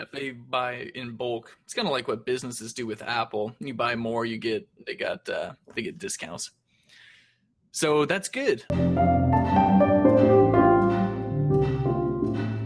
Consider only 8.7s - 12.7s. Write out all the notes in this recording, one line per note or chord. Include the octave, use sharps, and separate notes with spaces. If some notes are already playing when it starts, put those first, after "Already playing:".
Already playing: F1 D5
F2
F2 F5
C3
A3 A5
G2
G5
G2
D5
G2
A2 C5
A2
G4
A1
F4
A2
G3
G3
C4
D3
C2 G4
C3
A3 F4
C4
A2
A3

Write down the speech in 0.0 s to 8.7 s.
If they buy in bulk, it's kind of like what businesses do with Apple. You buy more, you get they got uh, they get discounts. So that's good.